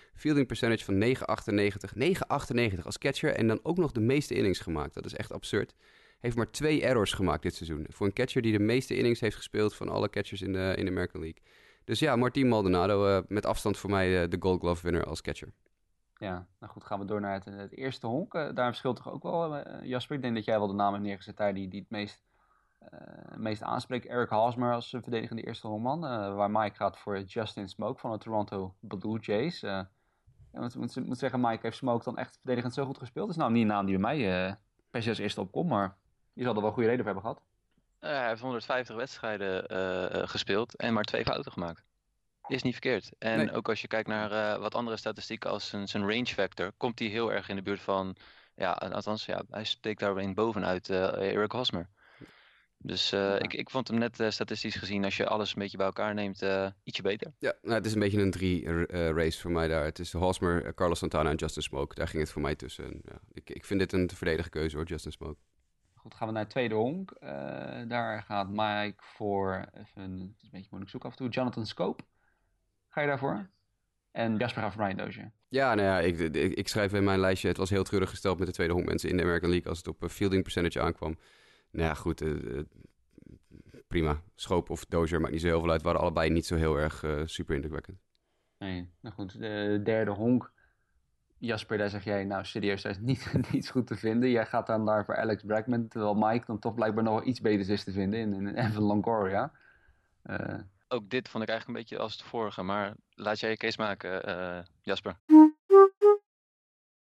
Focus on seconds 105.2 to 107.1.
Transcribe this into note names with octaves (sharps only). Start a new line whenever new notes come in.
D#4
G4
G#4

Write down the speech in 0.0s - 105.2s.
Fielding percentage van 9.98. 9.98 als catcher en dan ook nog de meeste innings gemaakt. Dat is echt absurd heeft maar twee errors gemaakt dit seizoen. Voor een catcher die de meeste innings heeft gespeeld van alle catchers in de, in de American League. Dus ja, Martin Maldonado uh, met afstand voor mij uh, de Gold Glove winner als catcher. Ja, nou goed, gaan we door naar het, het eerste honk. Uh, daar verschilt toch ook wel, Jasper? Ik denk dat jij wel de naam hebt neergezet daar die, die het meest, meest aanspreekt. Eric Hosmer als verdedigende eerste honkman. waar Mike gaat voor Justin Smoke van de Toronto Blue Jays. ik moet, moet, moet, zeggen, Mike heeft Smoke dan echt verdedigend zo goed gespeeld. Dat is nou niet een naam die bij mij per se als eerste opkomt, maar je zal er wel goede reden voor hebben gehad. Uh, hij heeft 150 wedstrijden uh, gespeeld en maar twee fouten gemaakt. Is niet verkeerd. En ook als je kijkt naar uh, wat andere statistieken als zijn, zijn range factor, komt hij heel erg in de buurt van, ja, althans, ja, hij steekt daarin bovenuit Eric Hosmer. Dus uh, ja. ik, ik vond hem net uh, statistisch gezien, als je alles een beetje bij elkaar neemt, uh, ietsje beter. Ja, nou, het is een beetje een drie-race voor mij daar. Het is Hosmer, Carlos Santana en Justin Smoke. Daar ging het voor mij tussen. ja, ik, ik vind dit een te verdedigen keuze hoor, Justin Smoke. Goed, gaan we naar het tweede honk. Uh, daar gaat Mike voor, even, het is een beetje moeilijk zoeken af en toe, Jonathan Scope. Ga je daarvoor? En Jasper gaat voor Ryan Dozier. Ja, nou ja, ik, ik, ik, schrijf in mijn lijstje, het was heel treurig gesteld met de tweede honk mensen in de American League als het op fielding percentage aankwam. Nou ja, goed, uh, prima. Schoop of Dozier maakt niet zo heel veel uit. Waren allebei niet zo heel erg uh, super indrukwekkend. Nee, nou goed, de derde honk Jasper, daar zeg jij, nou serieus, daar is niet, niets goed te vinden. Jij gaat dan daar voor Alex Bregman, terwijl Mike dan toch blijkbaar nog iets beters is te vinden in, in Evan Longoria. Uh, ook dit vond ik eigenlijk een beetje als het vorige, maar laat jij je case maken, uh, Jasper.